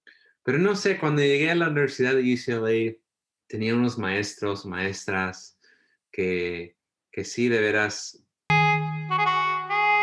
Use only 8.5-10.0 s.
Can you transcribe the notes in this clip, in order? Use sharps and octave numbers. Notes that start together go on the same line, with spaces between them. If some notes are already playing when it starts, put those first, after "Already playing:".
Already playing: D#3 G#4
F#4
G#4
F#4
G#4